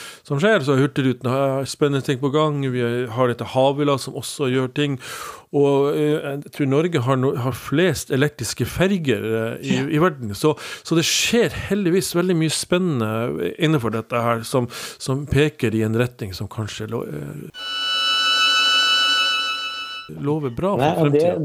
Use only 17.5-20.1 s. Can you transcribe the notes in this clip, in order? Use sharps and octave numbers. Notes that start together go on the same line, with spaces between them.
E6 F#6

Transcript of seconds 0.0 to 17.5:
som skjer, så Hurtigruten har spennende ting på gang. Vi har dette Havila, som også gjør ting. Og eh, jeg tror Norge har, no, har flest elektriske ferger eh, i, i verden. Så, så, det skjer heldigvis veldig mye spennende innenfor dette her som, som peker i en retning som kanskje lo, eh,